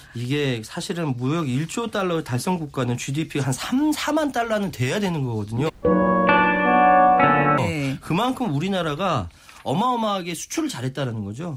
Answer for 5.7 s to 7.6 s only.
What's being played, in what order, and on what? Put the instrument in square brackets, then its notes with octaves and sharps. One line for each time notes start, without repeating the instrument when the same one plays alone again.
[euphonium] A#2 [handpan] F#3 D#4 B4 [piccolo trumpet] C#5
[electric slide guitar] D4
[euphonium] B3 [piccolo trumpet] C#5
[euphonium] A#2 [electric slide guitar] D3 C#4 [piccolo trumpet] E6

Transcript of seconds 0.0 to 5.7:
이게 사실은 무역 1조 달러 달성 국가는 GDP 한 3, 4만 달러는 돼야 되는 거거든요.